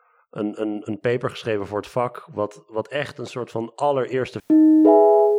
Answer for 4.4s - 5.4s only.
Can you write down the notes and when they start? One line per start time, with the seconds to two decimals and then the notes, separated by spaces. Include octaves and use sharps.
4.50 D#4
4.85 G#4 B4 E5 G#5
5.19 G#4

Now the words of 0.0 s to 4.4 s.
een, een, een paper geschreven voor het vak, wat, wat echt een soort van allereerste